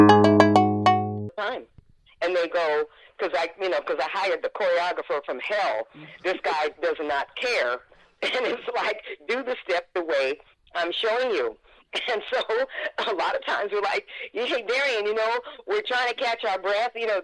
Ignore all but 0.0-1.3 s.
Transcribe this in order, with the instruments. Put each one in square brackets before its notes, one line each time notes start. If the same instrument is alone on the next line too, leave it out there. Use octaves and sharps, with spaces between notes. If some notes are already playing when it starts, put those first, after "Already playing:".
Already playing: [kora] G#2
[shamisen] G#4
E4
E4
F#4
F#4